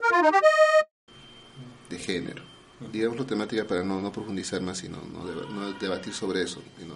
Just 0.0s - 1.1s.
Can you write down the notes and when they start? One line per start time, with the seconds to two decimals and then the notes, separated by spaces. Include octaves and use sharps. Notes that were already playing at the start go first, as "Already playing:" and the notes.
0.01 A#4
0.11 F4
0.22 D#4
0.32 G4
0.42 D#5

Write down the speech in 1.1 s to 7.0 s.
de género. Digamos la temática para no, no profundizar más y no, no, debatir sobre eso, sino